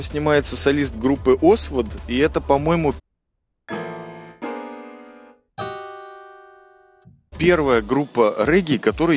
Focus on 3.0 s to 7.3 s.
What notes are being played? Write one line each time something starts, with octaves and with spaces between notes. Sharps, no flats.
A1 F3 A3 A#3 E5 G#6
A#3 B3 D4 G#4 A#4 C5
F#4 G4 D#5 G5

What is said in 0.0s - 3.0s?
снимается солист группы Освод, и это, по-моему,